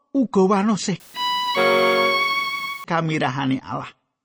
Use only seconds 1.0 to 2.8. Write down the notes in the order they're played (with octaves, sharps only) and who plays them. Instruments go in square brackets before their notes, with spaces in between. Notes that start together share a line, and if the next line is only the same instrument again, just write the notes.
[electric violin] B5
[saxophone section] C#3 F#3 A#3 [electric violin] C#6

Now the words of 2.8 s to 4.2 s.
kamirahane Allah.